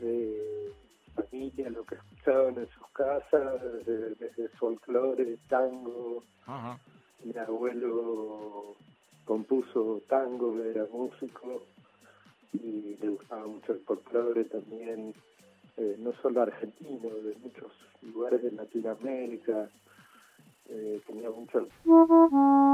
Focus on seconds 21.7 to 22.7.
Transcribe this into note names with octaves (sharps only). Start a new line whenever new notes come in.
E4
E4
C#4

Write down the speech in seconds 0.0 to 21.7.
de familia, lo que escuchaban en sus casas, desde folclore, tango. Mi abuelo compuso tango, era músico y le gustaba mucho el folclore también, eh, no solo argentino, de muchos lugares de Latinoamérica. Eh, teníamos, mucho,